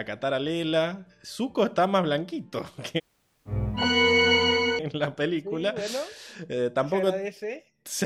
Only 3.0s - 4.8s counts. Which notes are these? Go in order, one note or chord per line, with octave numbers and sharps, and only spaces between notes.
B1 G#2
F2 B3 A#4 B5 F#6 C#7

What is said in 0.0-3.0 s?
Katara Lela. Zuko está más blanquito que